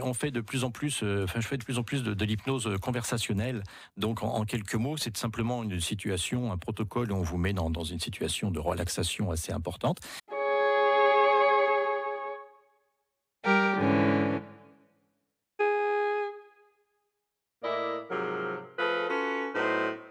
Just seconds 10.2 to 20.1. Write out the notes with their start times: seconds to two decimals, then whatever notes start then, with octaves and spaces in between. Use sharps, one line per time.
10.35 G#4 C#5
13.43 G3 G4 A#4
13.77 G#2 D3 E3 C#4
15.60 G#4
17.63 A2 A#3 E4 D5 D#5
18.10 G#2 C3 F3 F#3 A#4
18.79 F3 A3 G#4 A4 B4
19.09 C#4 F4 F#4 A4 B4
19.54 A2 F#3 B3 D#4 C5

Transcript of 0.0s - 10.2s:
On fait de plus en plus, euh, enfin, je fais de plus en plus de, de l'hypnose conversationnelle. Donc, en, en quelques mots, c'est simplement une situation, un protocole où on vous met dans, une situation de relaxation assez importante.